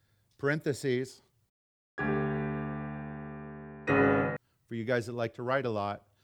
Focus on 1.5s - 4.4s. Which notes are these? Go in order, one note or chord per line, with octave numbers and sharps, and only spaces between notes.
D2 G4 G#6
G#1 C#3 F#4 B4 A#6 D#7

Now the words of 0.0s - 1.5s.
Parentheses